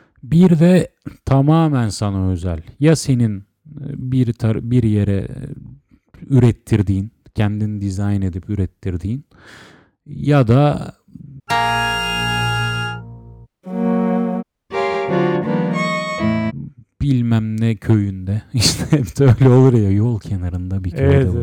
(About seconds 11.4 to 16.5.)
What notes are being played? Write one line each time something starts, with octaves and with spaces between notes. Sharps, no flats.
A#1 A#3 G#4 G#5 F6
F#3 A#3
G4 A#4 C#5 F5 G#5 C6
D3 F#3 C4 D4 F4 F#4
D#3 F3 G3 A#3 B3 D4
D#5 C#6
E2 A2 E4